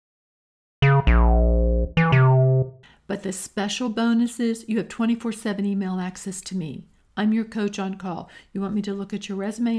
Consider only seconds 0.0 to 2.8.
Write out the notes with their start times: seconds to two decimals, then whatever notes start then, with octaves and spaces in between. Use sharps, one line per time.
0.82 C#3
1.07 A#1
1.97 E3
2.12 C3